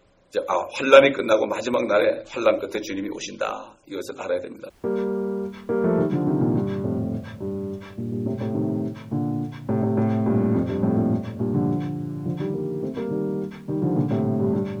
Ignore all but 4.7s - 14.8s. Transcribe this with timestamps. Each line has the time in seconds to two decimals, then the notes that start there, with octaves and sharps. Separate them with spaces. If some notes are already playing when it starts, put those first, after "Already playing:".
4.84 G3 A#3
5.69 G3 A#3
5.84 F3 A3
5.98 D#3 G3
6.12 D3 F3
6.27 C3 D#3
6.41 A#2 D3
6.55 G2
6.84 F2 A2
6.98 G2
7.41 G2
7.98 G2 A#2
8.11 G2 A#2
8.26 A2 C3
8.40 A2 C3
8.54 C3 D#3
9.11 A#2 D3
9.69 A2 C3
9.82 A2 C3
9.97 A2 C3
10.26 G2 A#2
10.55 F2
10.69 G2
10.83 F2 A2
10.97 G2 A#2
11.39 G2 A#2
11.54 D3 F3
12.25 D3 F3
12.39 D#3 G3
12.54 G3 A#3
12.83 A3 C4
12.96 G3 A#3
13.10 D#3 G3
13.68 D#3 G3
13.82 D3 F3
13.96 A#2 D3
14.11 A2 C3
14.40 G2
14.53 G2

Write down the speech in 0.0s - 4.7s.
아, 환란이 끝나고 마지막 날에 환란 끝에 주님이 오신다. 이것을 알아야 됩니다.